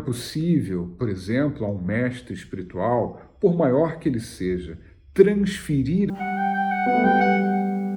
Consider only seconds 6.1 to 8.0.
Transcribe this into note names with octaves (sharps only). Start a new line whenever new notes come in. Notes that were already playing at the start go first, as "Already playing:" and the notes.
Already playing: G3
F#5
G5
G5
F#5
B3 F#5
A3
G3 G5
F#5